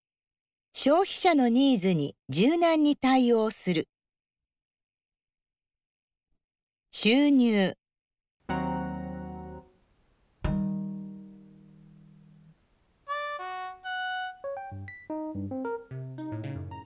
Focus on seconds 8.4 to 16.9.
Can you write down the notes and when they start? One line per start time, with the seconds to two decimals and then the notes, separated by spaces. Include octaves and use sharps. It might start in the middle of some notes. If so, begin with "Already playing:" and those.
8.49 D#2 F#3 C4 F#4 F#5 A#5
10.44 D#3 G3
13.09 D5
13.39 F#4
13.85 F#5
14.44 C#5
14.57 G5
14.72 G2
14.88 B6
15.10 D#4
15.34 G2
15.51 C4
15.65 A#4
15.91 C3
16.18 D#4
16.32 A2
16.44 C#3
16.56 F#2
16.71 A#5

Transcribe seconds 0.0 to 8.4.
消費者のニーズに柔軟に対応する。収入。